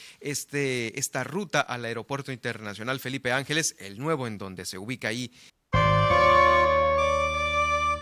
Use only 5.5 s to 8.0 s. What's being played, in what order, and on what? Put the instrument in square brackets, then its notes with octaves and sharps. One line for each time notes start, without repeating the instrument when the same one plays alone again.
[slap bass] G#1 [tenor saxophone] C5 [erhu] D5
[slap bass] D#2 [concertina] F4 C#6 [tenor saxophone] C#5
[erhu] D5 [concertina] D6
[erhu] D5